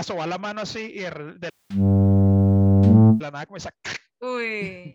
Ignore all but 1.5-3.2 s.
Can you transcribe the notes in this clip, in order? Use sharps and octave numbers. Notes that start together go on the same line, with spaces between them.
G2
A2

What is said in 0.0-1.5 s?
sobar la mano así y de